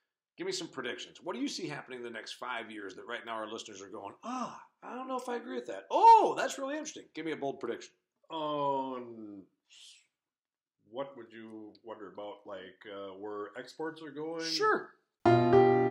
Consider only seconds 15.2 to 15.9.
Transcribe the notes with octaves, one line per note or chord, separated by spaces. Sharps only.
B2 F4
G4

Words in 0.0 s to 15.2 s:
Give me some predictions. What do you see happening in the next five years that right now our listeners are going, ah, I don't know if I agree with that. Oh, that's really interesting. Give me a bold prediction. Um, what would you wonder about, like uh, where exports are going? Sure.